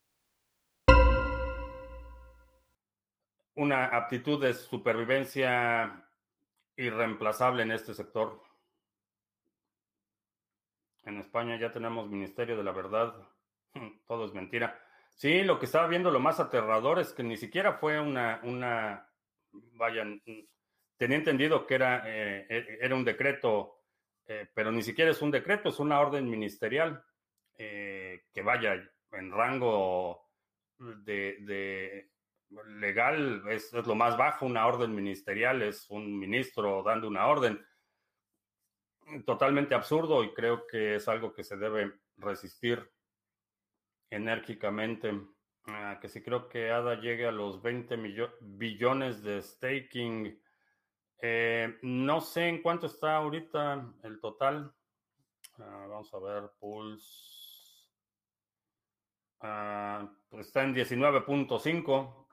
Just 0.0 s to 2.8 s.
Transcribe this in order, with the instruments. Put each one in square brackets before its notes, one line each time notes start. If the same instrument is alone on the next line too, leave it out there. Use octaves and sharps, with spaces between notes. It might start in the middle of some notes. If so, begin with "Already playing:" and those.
[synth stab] A#1 C5 B5 F6 E7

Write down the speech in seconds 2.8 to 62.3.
una aptitud de supervivencia irreemplazable en este sector. En España ya tenemos Ministerio de la Verdad. Todo es mentira. Sí, lo que estaba viendo lo más aterrador es que ni siquiera fue una, una vayan, tenía entendido que era, eh, e, era un decreto, eh, pero ni siquiera es un decreto, es una orden ministerial eh, que vaya en rango de legal es, lo más bajo, una orden ministerial es un ministro dando una orden. Totalmente absurdo y creo que es algo que se debe resistir enérgicamente. Que si creo que ADA llegue a los 20 billones de staking. Eh, no sé en cuánto está ahorita el total. Ah, vamos a ver, Pulse. Ah, está en 19.5.